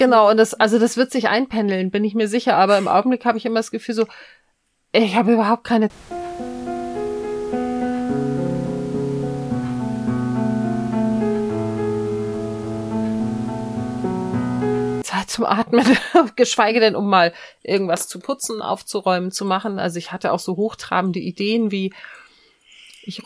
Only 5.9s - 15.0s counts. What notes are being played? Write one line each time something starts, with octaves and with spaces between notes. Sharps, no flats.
F4
B3
F4
G#4
G#4
B3
B3
C#3
F3
C#3
C#3
B3
B2
A3
B2
A3
F4
A3
G#4
A2
G#4
G#3
A2
A2
A3
B2
A3
B2
F#3
B2
G#4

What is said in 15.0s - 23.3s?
Zeit zum Atmen, geschweige denn, um mal irgendwas zu putzen, aufzuräumen, zu machen. Also ich hatte auch so hochtrabende Ideen wie, ich